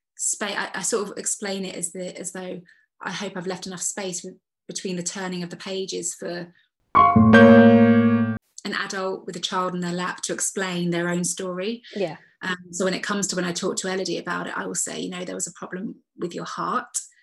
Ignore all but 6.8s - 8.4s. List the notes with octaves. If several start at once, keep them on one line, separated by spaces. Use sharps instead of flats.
F5 C6 C#6
A2
A#3 C#5 G6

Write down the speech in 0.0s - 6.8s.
space. I, I, sort of explain it as the as though I hope I've left enough space with, between the turning of the pages for